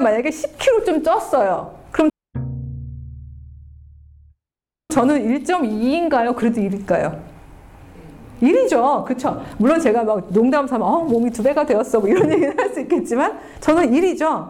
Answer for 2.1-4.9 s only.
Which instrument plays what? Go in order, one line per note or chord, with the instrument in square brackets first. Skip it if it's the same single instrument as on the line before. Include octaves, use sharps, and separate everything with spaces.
[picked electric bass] D1 C3 A#3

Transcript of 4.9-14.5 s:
저는 1.2인가요? 그래도 1일까요? 1이죠. 그쵸? 물론 제가 막 농담 삼아 어, 몸이 두 배가 되었어. 뭐 이런 얘기는 할수 있겠지만 저는 1이죠.